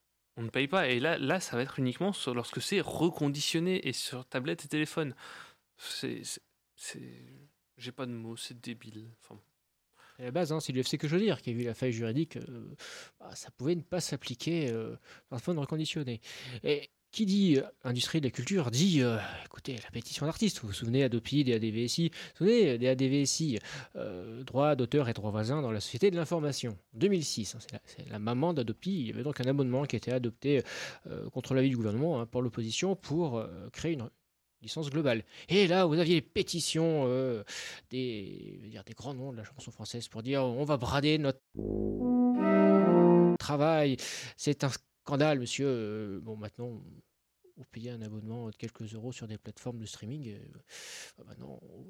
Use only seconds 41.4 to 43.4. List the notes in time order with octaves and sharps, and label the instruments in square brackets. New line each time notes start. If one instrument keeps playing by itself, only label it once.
[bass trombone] G#1
B3
[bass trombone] G3 [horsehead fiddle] D#4 E5
[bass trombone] F3 [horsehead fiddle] A#3 D#4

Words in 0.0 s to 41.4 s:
on ne paye pas. Et là, là, ça va être uniquement lorsque c'est reconditionné et sur tablette et téléphone. C'est. J'ai pas de mots, c'est débile. Enfin. À la base, hein, c'est l'UFC que je veux dire, qui a vu la faille juridique, euh, bah, ça pouvait ne pas s'appliquer euh, dans le reconditionné. Et qui dit euh, industrie de la culture dit, euh, écoutez, la pétition d'artistes, vous vous souvenez, Adopi, des ADVSI, vous souvenez des euh, droit d'auteur et droit voisin dans la société de l'information, 2006, hein, c'est la, maman d'Adopi, il y avait donc un abonnement qui a été adopté contre l'avis du gouvernement hein, pour l'opposition pour créer une licence globale. Et là, vous aviez les pétitions des, dire, des grands noms de la chanson française pour dire on va brader notre